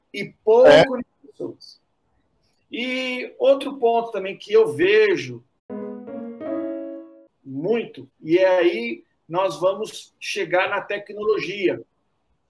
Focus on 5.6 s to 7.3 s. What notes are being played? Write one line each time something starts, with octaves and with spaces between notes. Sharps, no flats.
G#3 B3
A#3 C#4
D#4
C#4 E4